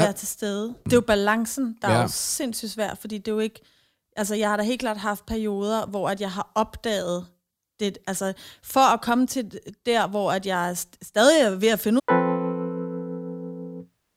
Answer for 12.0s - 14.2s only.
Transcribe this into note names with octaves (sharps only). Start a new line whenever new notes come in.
F3 C4 A4 B4